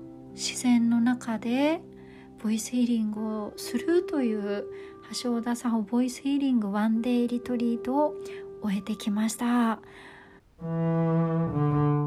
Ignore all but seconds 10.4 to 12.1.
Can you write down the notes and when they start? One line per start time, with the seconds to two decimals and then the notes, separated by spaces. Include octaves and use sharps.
10.63 E3
11.52 D3